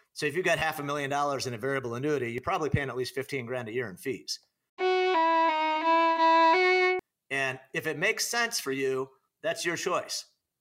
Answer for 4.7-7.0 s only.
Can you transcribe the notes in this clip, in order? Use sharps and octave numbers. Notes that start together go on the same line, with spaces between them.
F#4
E4
D#4
E4
E4
F#4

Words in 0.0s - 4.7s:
So if you've got half a million dollars in a variable annuity, you're probably paying at least 15 grand a year in fees.